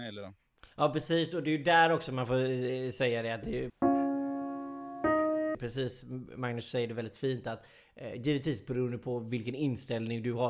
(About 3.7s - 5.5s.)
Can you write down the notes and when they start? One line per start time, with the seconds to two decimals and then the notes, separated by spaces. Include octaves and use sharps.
3.82 C#4 F4
5.04 D#4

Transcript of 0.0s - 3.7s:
det gäller den. Ja precis. Och det är ju där också man får eh, säga det att det är ju